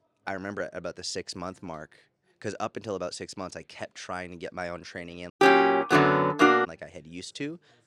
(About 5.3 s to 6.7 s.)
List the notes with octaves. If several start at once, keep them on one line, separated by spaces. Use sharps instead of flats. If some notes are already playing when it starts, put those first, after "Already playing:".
A#2 F#3 C#4 G4
F#2 D3 F#3 B3
B2 A#3 D4 F#4